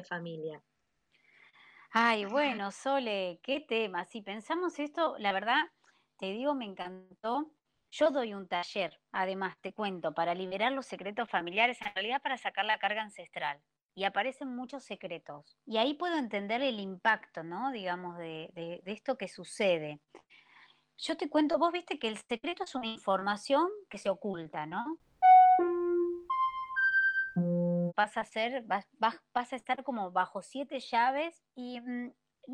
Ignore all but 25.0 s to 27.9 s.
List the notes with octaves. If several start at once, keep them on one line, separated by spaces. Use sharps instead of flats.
F#5
F4
C6
G6
F3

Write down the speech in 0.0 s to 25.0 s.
familia. Ay, bueno, Sole, qué tema. Si pensamos esto, la verdad, te digo, me encantó. Yo doy un taller, además, te cuento, para liberar los secretos familiares, en realidad para sacar la carga ancestral. Y aparecen muchos secretos. Y ahí puedo entender el impacto, ¿no? Digamos, de, de- esto que sucede. Yo te cuento, vos viste que el secreto es una información que se oculta, ¿no?